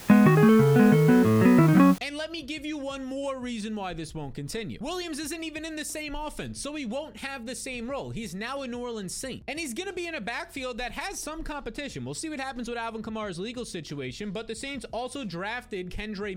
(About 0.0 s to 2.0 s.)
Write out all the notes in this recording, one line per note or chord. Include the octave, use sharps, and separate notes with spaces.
G#3 B3
D#3 F#4
G#4
A3
A4
C#3
G#3 B3
D#3 A4
F#3 B3
A2
F#3 B3
D#3 E4
D#4
F#3 B3 C#4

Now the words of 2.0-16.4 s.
And let me give you one more reason why this won't continue. Williams isn't even in the same offense, so he won't have the same role. He's now a New Orleans Saint, and he's going to be in a backfield that has some competition. We'll see what happens with Alvin Kamara's legal situation, but the Saints also drafted Kendre